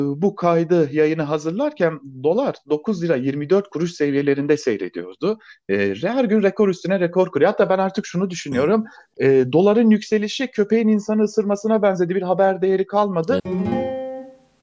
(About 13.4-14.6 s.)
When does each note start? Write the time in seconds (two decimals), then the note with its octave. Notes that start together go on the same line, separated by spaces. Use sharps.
13.45 F#3
13.52 G3
13.58 G#3
13.65 A#2
13.72 C4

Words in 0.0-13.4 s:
bu kaydı yayını hazırlarken dolar 9 lira 24 kuruş seviyelerinde seyrediyordu. E, her gün rekor üstüne rekor kuruyor. Hatta ben artık şunu düşünüyorum. E, doların yükselişi köpeğin insanı ısırmasına benzedi. Bir haber değeri kalmadı.